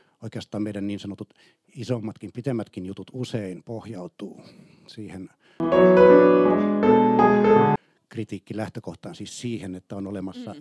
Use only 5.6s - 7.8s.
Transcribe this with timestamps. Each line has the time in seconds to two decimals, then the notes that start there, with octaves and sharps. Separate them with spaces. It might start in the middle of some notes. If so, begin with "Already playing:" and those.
Already playing: E3 B3
5.72 F#3 C#5
5.97 B4
6.10 D4
6.45 G#3
6.83 B2 A4
7.19 G#3 G#4
7.44 A4
7.56 D3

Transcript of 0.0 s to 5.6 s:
oikeastaan meidän niin sanotut isommatkin, pitemmätkin jutut usein pohjautuu siihen